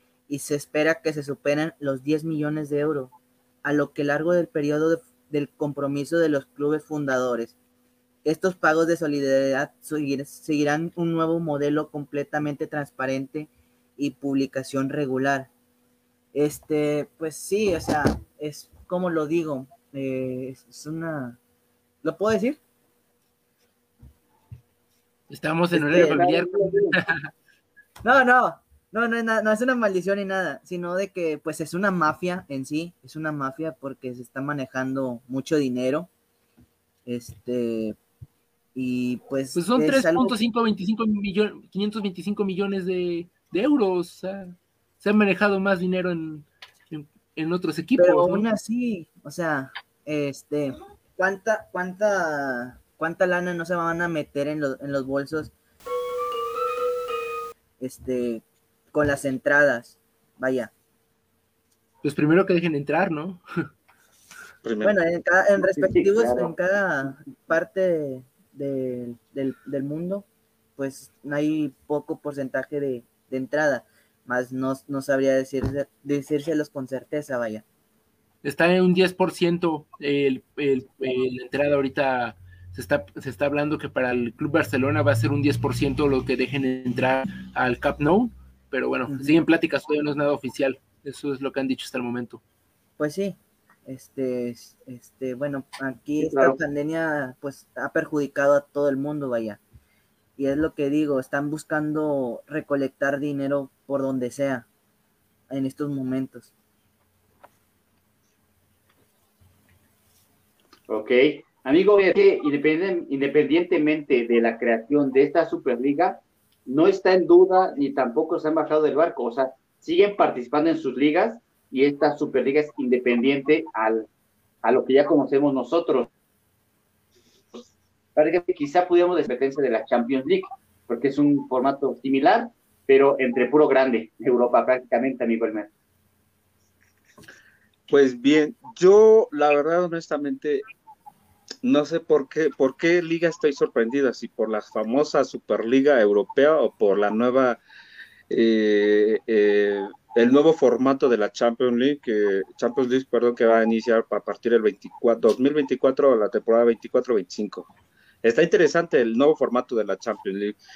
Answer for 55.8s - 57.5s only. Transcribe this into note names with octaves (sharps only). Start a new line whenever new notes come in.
B4 C#6
B4
D6
A#4
D#6
B4 E6
D#6
B4 E6
A#4 D#6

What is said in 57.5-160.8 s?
este, con las entradas? Vaya. Pues primero que dejen entrar, ¿no? Bueno, en, cada, en respectivos, en cada parte del, del mundo, pues no hay poco porcentaje de, entrada, más no, no sabría decir, decírselos con certeza, vaya. Está en un 10% el, el, la entrada ahorita se está, se está hablando que para el Club Barcelona va a ser un 10% lo que dejen entrar al Cap Nou, pero bueno, siguen pláticas, todavía no es nada oficial, eso es lo que han dicho hasta el momento. Pues sí, este, este, bueno, aquí esta pandemia pues ha perjudicado a todo el mundo, vaya. Y es lo que digo, están buscando recolectar dinero por donde sea en estos momentos. Ok, amigo, independientemente de la creación de esta Superliga, no está en duda ni tampoco se han bajado del barco, o sea, siguen participando en sus ligas y esta Superliga es independiente al, a lo que ya conocemos nosotros que quizá pudiéramos despedirse de la Champions League, porque es un formato similar, pero entre puro grande, Europa prácticamente, amigo Elmer. Pues bien, yo la verdad honestamente no sé por qué, por qué liga estoy sorprendida, si por la famosa Superliga Europea o por la nueva, eh, eh, el nuevo formato de la Champions League, que, Champions League, perdón, que va a iniciar a partir del 24, 2024, la temporada 24-25. Está interesante el nuevo formato de la Champions League.